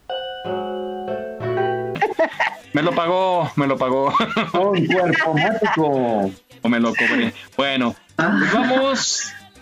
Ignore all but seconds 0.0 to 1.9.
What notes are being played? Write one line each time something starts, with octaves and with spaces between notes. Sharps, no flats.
C5 F#5
F#3 G#3
A3 C5
A#2 A3 E4 F#4
G4 B4